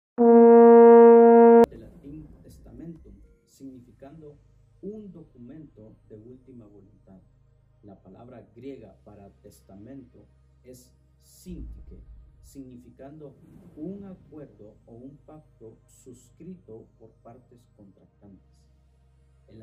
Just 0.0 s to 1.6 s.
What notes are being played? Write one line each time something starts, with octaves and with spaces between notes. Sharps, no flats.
A#3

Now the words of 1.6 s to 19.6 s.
del latín testamentum, significando un documento de última voluntad. La palabra griega para testamento es sintike, significando un acuerdo o un pacto suscrito por partes contractantes. El